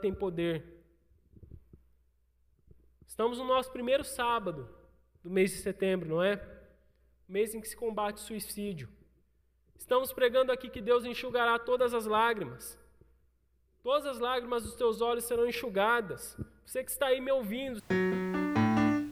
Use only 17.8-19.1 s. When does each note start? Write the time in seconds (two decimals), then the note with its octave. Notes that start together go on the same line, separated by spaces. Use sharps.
17.90 F#3
18.12 F#3
18.34 D4
18.55 A2
18.77 D4